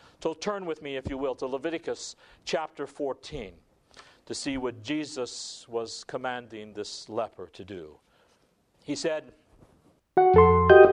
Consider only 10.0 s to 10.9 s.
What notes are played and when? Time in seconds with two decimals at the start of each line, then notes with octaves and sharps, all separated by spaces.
10.17 F#4 F#5
10.34 F2 A4 C6
10.70 F#4 G4 D#5 G6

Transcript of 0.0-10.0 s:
So, turn with me, if you will, to Leviticus chapter 14 to see what Jesus was commanding this leper to do. He said,